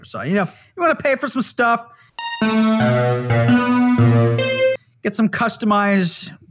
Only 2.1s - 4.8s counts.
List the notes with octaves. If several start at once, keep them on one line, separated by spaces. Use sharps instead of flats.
A#5
A3
B2
A#2
B3
A#2
C5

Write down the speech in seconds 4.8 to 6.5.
get some customized